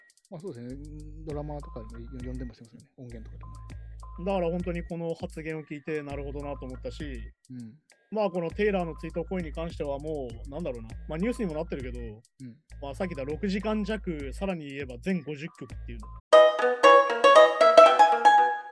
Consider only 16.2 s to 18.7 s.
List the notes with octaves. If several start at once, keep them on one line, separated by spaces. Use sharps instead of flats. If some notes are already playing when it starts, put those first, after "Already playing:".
E3 D#5
G#3
B3
E3 C#5
A#3
C#5
E3 D#5
A#3 E5
E5
B2 G5
G#5
A#3
G#5
B2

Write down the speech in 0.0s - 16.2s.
まあそうですね。ドラマとかでも呼んでますよね。音源とかでもだから本当にこの発言を聞いてなるほどなと思ったし、ね。うん。まあこのテイラーの追悼行為に関してはもう、なんだろうな、まあニュースにもなってるけど、うん。まあさっき言った6時間弱、さらに言えば全50曲っていう